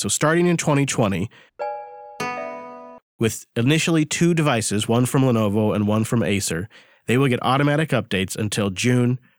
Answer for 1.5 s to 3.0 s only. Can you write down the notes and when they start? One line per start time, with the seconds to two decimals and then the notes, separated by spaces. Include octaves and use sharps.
1.59 B4 D5 G#5
2.20 B3
2.37 D5 E5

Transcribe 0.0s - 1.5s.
So, starting in 2020,